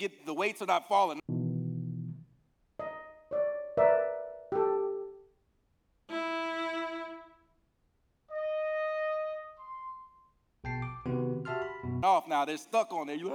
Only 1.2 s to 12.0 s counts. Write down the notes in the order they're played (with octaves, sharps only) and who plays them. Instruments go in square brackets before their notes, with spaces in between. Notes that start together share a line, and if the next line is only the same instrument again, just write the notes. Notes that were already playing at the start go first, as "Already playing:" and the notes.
[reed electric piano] B2 D#3 E3
[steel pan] D#5
C#5 D5
A#4 B4 D5 E5
G4 A4
[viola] E4
[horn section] D#5
C6
[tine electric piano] A#1 B2 G5 A5 C7
D6
C3 D#3 B3 F#4 B4
F#4 G4 E5 A5 C6 F6
B5
F#2 B2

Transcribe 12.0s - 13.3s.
off now. They're stuck on there. You're